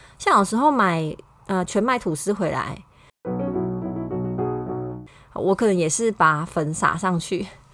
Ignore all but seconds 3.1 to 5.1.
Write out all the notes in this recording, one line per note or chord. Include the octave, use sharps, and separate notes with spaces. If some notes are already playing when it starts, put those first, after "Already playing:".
B1 B2 F#3 B4
C#4
F#4
B1 B2 F#3 E4
B1 B2 F#3 E4
E4
B1 B2 F#3 F#4
F#4
B1 B2 F#3 G#4
B1 B2 F#3